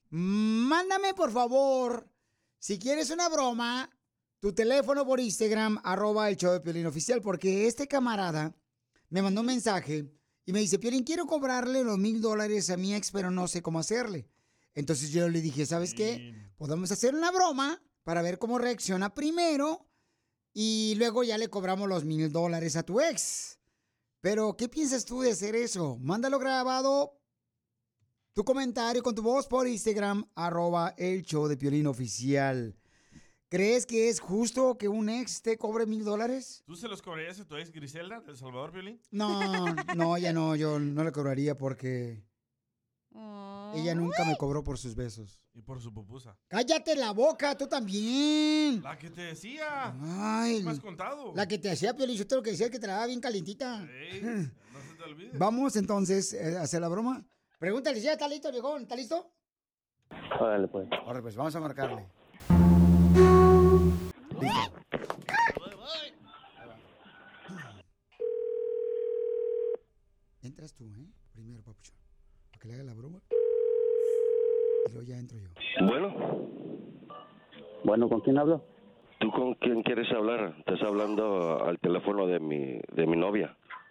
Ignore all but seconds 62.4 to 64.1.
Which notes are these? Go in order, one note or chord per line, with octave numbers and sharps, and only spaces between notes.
E2 F3
F#4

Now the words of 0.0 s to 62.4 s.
Mándame, por favor, si quieres una broma, tu teléfono por Instagram, arroba el show de Piolín Oficial, porque este camarada me mandó un mensaje y me dice, Piolín, quiero cobrarle los mil dólares a mi ex, pero no sé cómo hacerle. Entonces yo le dije, ¿sabes qué? Podemos hacer una broma para ver cómo reacciona primero y luego ya le cobramos los mil dólares a tu ex. Pero, ¿qué piensas tú de hacer eso? Mándalo grabado, tu comentario con tu voz por Instagram, arroba el show de Piolín Oficial. ¿Crees que es justo que un ex te cobre mil dólares? ¿Tú se los cobrarías a tu ex Griselda del Salvador, Violín? No, no, ya no, yo no le cobraría porque ella nunca me cobró por sus besos. Y por su pupusa. Cállate la boca, tú también. La que te decía. Ay, ¿Me has contado? la que te hacía Piolín, yo te lo que decía que te la daba bien calientita. Ey, no se te olvide. Vamos entonces eh, a hacer la broma. Pregúntale, ¿ya está listo, viejón? ¿Está listo? Órale, pues. Ahora pues, vamos a marcarle.